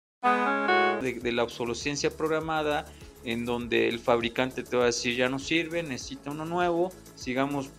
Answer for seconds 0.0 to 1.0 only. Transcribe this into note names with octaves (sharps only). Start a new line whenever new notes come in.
G#3 B3
C#4
A2 F#4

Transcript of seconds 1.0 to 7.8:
de, de, la obsolescencia programada, en donde el fabricante te va a decir ya no sirve, necesita uno nuevo, sigamos